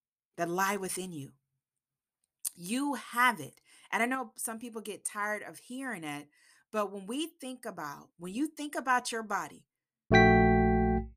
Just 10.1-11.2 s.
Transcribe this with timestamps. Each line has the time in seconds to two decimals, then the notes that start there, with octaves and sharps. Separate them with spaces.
10.11 A#1 A3 F#4 G5 B6